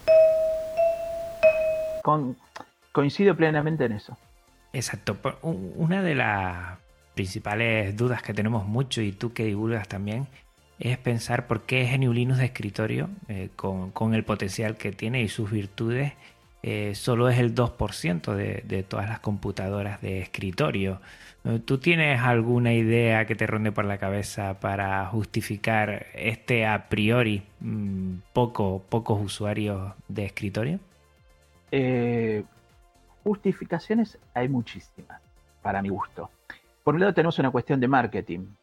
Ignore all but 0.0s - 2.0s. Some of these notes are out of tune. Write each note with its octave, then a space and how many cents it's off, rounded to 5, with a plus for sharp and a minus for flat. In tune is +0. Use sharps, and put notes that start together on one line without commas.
D#5 +45
E5 +20
D#5 +30